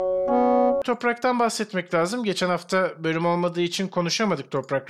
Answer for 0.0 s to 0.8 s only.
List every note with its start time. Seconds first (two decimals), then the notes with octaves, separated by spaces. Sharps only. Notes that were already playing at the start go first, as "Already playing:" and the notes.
Already playing: F#3
0.28 B3 C#4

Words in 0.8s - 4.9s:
Toprak'tan bahsetmek lazım. Geçen hafta bölüm olmadığı için konuşamadık Toprak